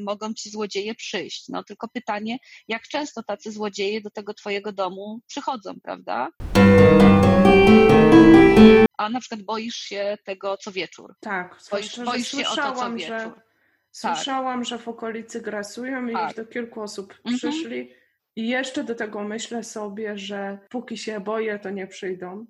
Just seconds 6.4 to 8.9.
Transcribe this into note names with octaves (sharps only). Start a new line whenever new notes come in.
G2
D#3
G2
F#3
G4
A3
D#3
E4
G4
A3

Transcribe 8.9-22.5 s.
A na przykład boisz się tego co wieczór. Tak, boisz, boisz się o to co wieczór. Że Słyszałam, tak. że w okolicy grasują i tak. już do kilku osób mhm. przyszli. I jeszcze do tego myślę sobie, że póki się boję, to nie przyjdą.